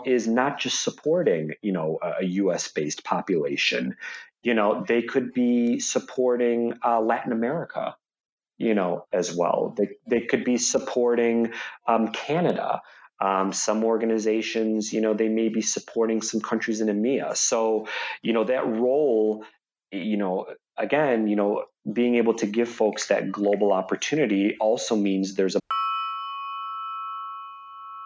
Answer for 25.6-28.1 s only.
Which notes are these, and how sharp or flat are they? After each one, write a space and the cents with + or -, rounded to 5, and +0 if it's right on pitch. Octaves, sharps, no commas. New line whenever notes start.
C#6 -5 E6 +0